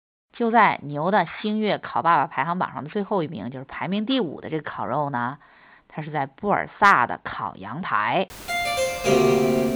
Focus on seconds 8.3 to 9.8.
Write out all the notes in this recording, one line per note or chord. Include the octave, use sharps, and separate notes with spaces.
F5
D5
C5
D2 C3 G3 A#3 A#4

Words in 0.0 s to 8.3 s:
就在牛的星月烤爸爸排行榜上的最后一名，就是排名第五的这个烤肉呢，它是在布尔萨的烤羊排。